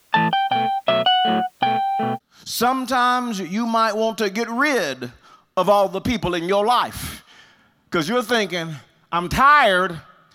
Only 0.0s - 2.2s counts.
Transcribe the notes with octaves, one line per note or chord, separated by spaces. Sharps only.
A2 E3 A3 A5
G5
B2 A3 G5
B2 F#3 A3 E5
F#5
A2 F#3 A3
B2 A3 G5
B2 A3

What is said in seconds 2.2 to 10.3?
Sometimes you might want to get rid of all the people in your life because you're thinking, I'm tired